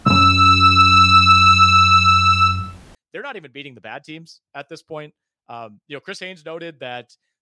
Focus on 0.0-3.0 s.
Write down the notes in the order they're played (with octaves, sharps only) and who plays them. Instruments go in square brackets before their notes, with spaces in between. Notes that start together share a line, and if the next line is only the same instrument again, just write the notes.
[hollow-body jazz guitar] B1 F#2 [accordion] E6